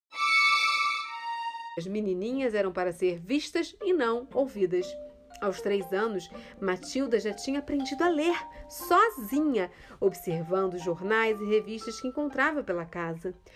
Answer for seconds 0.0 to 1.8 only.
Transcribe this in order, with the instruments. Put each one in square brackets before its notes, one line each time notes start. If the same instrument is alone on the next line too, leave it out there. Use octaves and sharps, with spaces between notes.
[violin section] D6 E6 C#7
A#5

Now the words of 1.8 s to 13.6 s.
as menininhas eram para ser vistas e não ouvidas. Aos três anos, Matilda já tinha aprendido a ler, sozinha, observando jornais e revistas que encontrava pela casa.